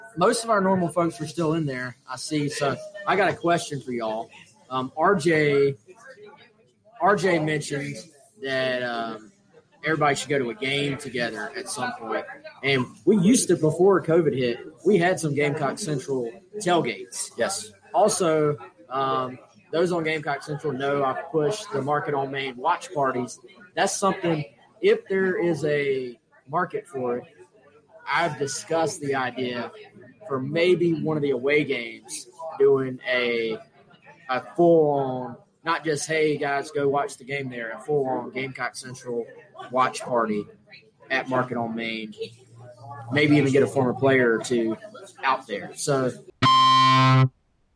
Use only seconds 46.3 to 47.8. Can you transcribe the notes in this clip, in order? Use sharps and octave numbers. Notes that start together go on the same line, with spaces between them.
C3 C6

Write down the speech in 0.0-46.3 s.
most of our normal folks are still in there. I see. So I got a question for y'all. Um, RJ, RJ mentioned that um, everybody should go to a game together at some point. And we used to before COVID hit. We had some Gamecock Central tailgates. Yes, Also, um, those on Gamecock Central know I've pushed the Market on Main watch parties. That's something. If there is a market for it, I've discussed the idea for maybe one of the away games doing a a full on, not just hey guys go watch the game there, a full on Gamecock Central watch party at Market on Main. Maybe even get a former player or two out there. So